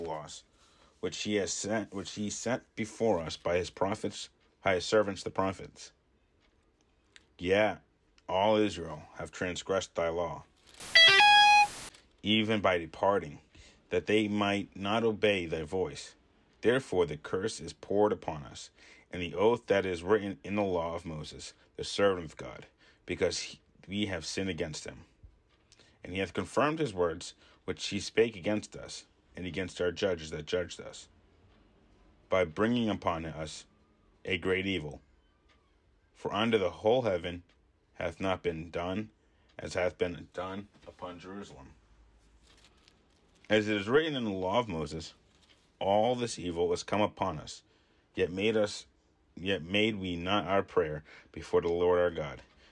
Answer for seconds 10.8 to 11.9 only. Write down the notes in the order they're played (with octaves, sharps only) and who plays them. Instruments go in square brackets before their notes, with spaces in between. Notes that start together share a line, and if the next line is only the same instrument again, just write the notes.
[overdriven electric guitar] E5
G4
G#5